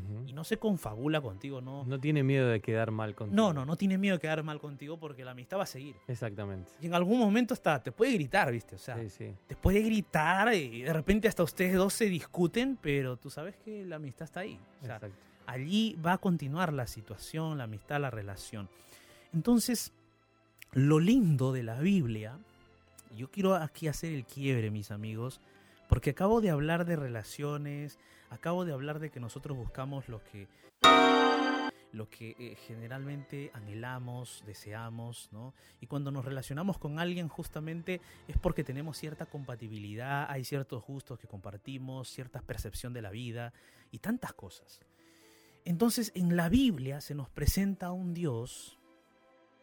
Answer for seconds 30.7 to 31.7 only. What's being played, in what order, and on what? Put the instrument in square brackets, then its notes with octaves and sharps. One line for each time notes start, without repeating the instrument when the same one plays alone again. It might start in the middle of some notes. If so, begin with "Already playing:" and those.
[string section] C4 D4 G6 [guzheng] F#4 A#4 E5 [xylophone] D#6